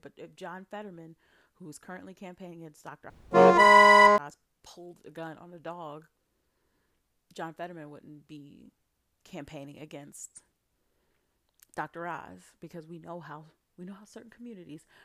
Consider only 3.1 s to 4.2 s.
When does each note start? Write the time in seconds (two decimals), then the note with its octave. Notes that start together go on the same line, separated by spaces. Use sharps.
3.34 C#3 F#3 A#3 F4
3.58 G#3 B5